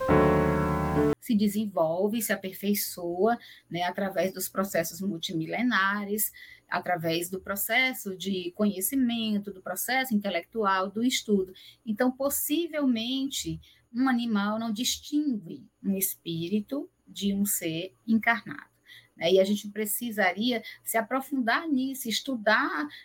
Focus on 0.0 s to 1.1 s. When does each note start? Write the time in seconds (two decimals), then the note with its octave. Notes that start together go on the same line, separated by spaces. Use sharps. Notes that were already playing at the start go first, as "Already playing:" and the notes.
Already playing: C5
0.08 D#2 D3 F#3 A3
0.96 D3 A3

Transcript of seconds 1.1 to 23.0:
se desenvolve, se aperfeiçoa, né, através dos processos multimilenares, através do processo de conhecimento, do processo intelectual, do estudo. Então, possivelmente, um animal não distingue um espírito de um ser encarnado. Né? E a gente precisaria se aprofundar nisso, estudar